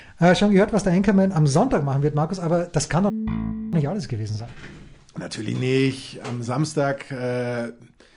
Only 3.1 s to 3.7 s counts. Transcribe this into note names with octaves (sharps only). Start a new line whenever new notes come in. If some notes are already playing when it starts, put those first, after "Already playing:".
Already playing: A3
A1